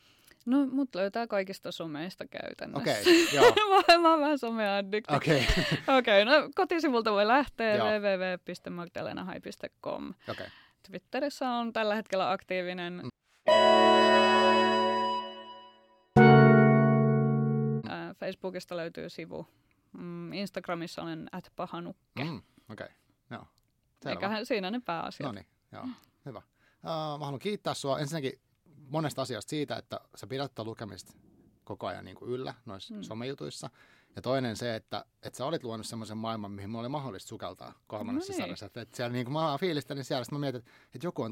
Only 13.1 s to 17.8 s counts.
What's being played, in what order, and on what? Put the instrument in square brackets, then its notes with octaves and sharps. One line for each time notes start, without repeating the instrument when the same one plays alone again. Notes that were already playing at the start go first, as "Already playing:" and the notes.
[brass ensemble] A2 F#4 [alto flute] C#5 [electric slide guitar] D#5 E5 [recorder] B5
[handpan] C#3 A3 F#4 A#4 F#5